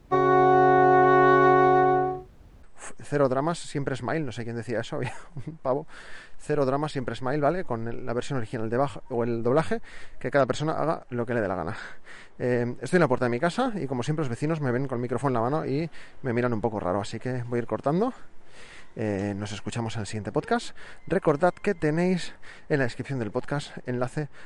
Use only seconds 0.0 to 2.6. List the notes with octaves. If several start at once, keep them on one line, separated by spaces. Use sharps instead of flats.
C#3 F#4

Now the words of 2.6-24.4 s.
cero dramas, siempre smile, no sé quién decía eso, había un pavo, cero dramas, siempre smile, ¿vale? Con la versión original de baja, o el doblaje, que cada persona haga lo que le dé la gana. Eh, estoy en la puerta de mi casa y como siempre los vecinos me ven con el micrófono en la mano y me miran un poco raro, así que voy a ir cortando. Eh, nos escuchamos en el siguiente podcast. Recordad que tenéis en la descripción del podcast enlace